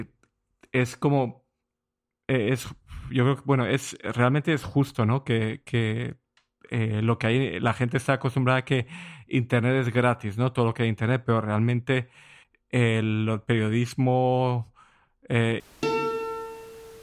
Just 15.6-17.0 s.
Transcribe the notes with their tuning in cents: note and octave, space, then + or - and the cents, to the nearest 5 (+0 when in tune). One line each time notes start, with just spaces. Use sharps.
A4 +40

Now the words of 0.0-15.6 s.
es como, eh, es, yo creo que, bueno, es, realmente es justo, ¿no? Que, que eh, lo que hay, la gente está acostumbrada a que Internet es gratis, ¿no? Todo lo que hay Internet, pero realmente el, periodismo